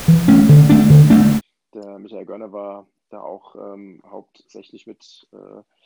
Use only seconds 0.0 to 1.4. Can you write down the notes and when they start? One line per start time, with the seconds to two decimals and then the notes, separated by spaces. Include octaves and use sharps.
0.08 E3
0.28 A3 C#4
0.49 D3
0.69 A3 D4
0.90 D3
1.10 A3 D4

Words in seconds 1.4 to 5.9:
Der Michael Gönner war da auch ähm, hauptsächlich mit äh,